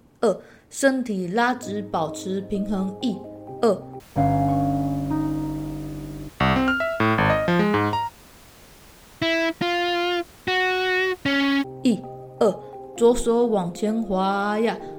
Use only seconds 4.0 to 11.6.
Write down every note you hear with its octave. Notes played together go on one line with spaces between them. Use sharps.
G1 C#4 F5
C#6
D#4
C2
C4
F6
E5
A2
G#1
D#5
F3
G#3
G#2
A#5
E4
F4
F#4
C#4